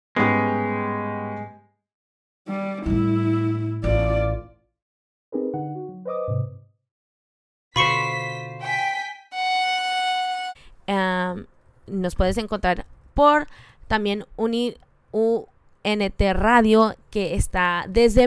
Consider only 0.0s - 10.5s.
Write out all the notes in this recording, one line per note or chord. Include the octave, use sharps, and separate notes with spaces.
G#2 G3 G#3 B3 C#4 G4 D#6
G3
A2 G3 E4
A1 F4 D5
C4 D#4 G4 G#4 A#4 B4
D3 D#4 F#5
F#4
F#3
B4 C5 D#5 D6 D#6
G#2 C3
B2 D3 F4 C5 B5 C#6 B6 C#7
G5 G#5 B6
F#5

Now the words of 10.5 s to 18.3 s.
Um, nos puedes encontrar por también unir, NT Radio que está desde